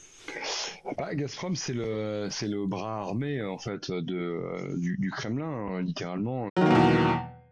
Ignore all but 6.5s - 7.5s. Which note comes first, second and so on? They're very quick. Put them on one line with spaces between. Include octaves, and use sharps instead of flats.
F#3 D#3 A#3 B2 E2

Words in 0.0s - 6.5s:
Ah, Gazprom, c'est le c'est le bras armé en fait de euh, du, Kremlin, hein, littéralement.